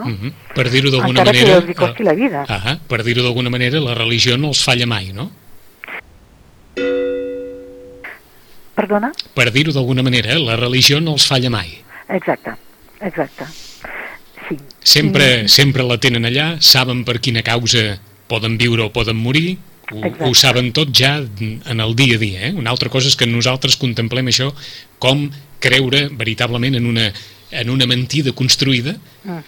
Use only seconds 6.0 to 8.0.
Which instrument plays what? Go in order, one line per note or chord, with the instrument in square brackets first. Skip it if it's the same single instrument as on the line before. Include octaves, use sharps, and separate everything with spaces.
[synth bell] C#4 F#4 B4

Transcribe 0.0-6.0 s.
Mhm. -huh. Per dir-ho d'alguna manera... Encara que els costi la vida. Uh -huh. Per dir-ho d'alguna manera, la religió no els falla mai, no?